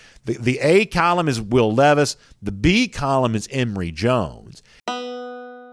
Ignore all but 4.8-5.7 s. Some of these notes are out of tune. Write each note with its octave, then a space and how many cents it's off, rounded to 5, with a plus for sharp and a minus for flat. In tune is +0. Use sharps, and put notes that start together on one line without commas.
B3 +0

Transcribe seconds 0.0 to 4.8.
The, the A column is Will Levis. The B column is Emory Jones.